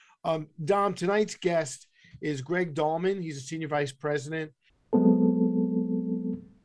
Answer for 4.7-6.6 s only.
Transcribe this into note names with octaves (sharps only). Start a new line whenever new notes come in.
F#3 G#3 B3 C4 A4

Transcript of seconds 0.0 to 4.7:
Um, Dom, tonight's guest is Greg Dahlman. He's a senior vice president